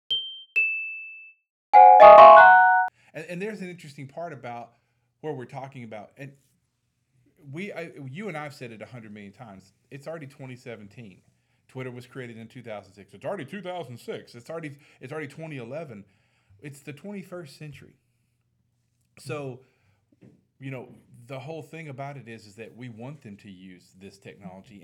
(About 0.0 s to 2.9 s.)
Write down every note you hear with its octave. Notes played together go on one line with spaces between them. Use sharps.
G7
E7
C5 F#5 G#5
D#5 E5 G#5 C#6 D#6
E5 F5 G#5 C6 C#6
F#5 A#5 F#6